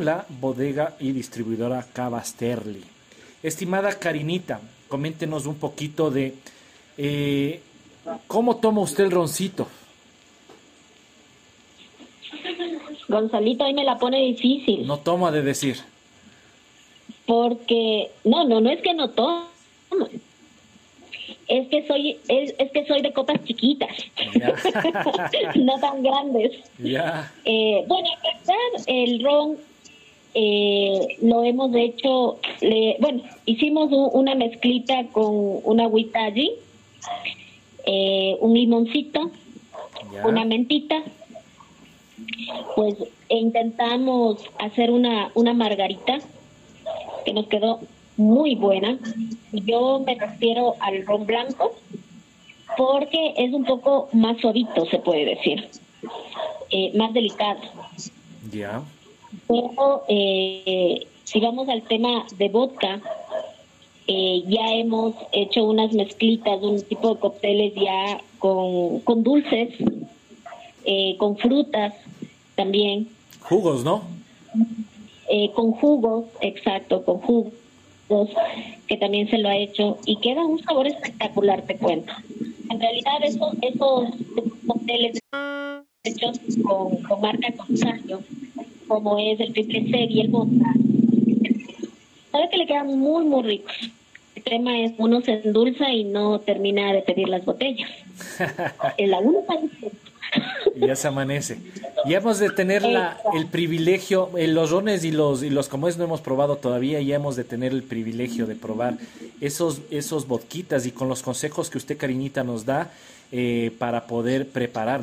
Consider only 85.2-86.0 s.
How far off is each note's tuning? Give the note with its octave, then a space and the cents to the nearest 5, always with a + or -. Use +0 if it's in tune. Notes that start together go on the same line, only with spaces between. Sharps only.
C#4 +40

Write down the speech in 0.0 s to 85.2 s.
la bodega y distribuidora Cavasterli. Estimada Karinita, coméntenos un poquito de eh, cómo toma usted el roncito. Gonzalito, ahí me la pone difícil. No toma de decir. Porque, no, no, no es que no toma es que soy es, que soy de copas chiquitas, no tan grandes. Eh, bueno, el ron eh, lo hemos hecho, bueno, hicimos una mezclita con una agüita allí, eh, un limoncito, una mentita, pues e intentamos hacer una, una margarita que nos quedó muy buena. Yo me refiero al ron blanco porque es un poco más suavito, se puede decir, eh, más delicado. Ya. Pero eh, si vamos al tema de vodka, eh, ya hemos hecho unas mezclitas, un tipo de cócteles ya con, con dulces, eh, con frutas también. Jugos, ¿no? Con jugos, exacto, con jugos, que también se lo ha hecho y queda un sabor espectacular, te cuento. En realidad esos, esos hoteles